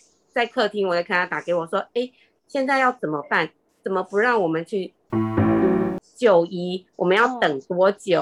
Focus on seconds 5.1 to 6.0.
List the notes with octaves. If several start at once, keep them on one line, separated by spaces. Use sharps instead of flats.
A2
A1
F#3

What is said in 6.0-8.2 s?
就医，我们要等多久？